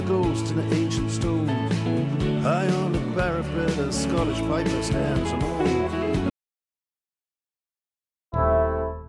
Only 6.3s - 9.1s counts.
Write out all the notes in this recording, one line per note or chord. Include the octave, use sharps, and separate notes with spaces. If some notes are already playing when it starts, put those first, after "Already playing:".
D#1 C3 A3 E4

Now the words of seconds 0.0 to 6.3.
ghost in the ancient stones. High on the parapet, a Scottish piper stands alone.